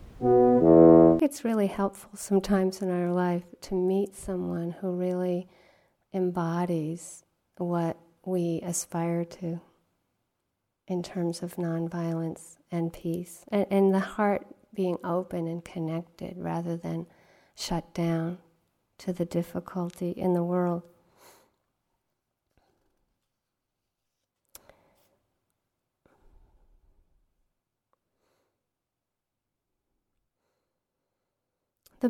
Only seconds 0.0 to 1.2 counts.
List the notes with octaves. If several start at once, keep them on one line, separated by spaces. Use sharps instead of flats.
B2 B3
E2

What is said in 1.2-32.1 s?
it's really helpful sometimes in our life to meet someone who really embodies what we aspire to in terms of nonviolence and peace, and, and the heart being open and connected rather than shut down to the difficulty in the world. The